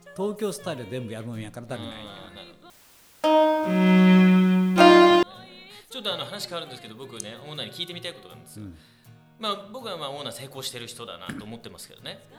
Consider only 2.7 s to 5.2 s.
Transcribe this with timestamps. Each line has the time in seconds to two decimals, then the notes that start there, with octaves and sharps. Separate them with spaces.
3.24 D#4
3.66 F#3
4.78 G3 D#4 F4 F5